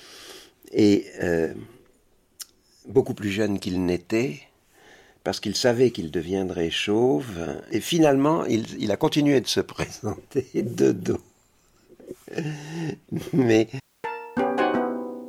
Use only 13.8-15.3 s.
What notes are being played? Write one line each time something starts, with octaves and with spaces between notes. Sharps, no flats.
A#4 A5
B3 C#4 G4
D#4 F#4 G4 C5 F#5 G#5
B3 E4